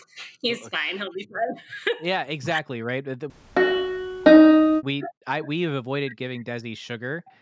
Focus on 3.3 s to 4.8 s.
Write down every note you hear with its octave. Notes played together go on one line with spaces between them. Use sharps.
F#4
D#4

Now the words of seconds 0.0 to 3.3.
he's fine. He'll be fine. yeah, exactly. Right.